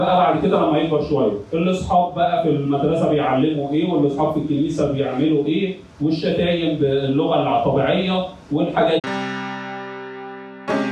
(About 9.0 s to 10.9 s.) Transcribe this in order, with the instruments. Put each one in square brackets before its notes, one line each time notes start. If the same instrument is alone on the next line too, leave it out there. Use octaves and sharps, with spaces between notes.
[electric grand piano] C3 G3
[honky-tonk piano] C3 G#3 C#4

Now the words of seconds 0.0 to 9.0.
بقى بعد كده لما يكبر شوية. الأصحاب بقى في المدرسة بيعلموا إيه والأصحاب في الكنيسة بيعملوا إيه والشتايم باللغة الطبيعية والحاجات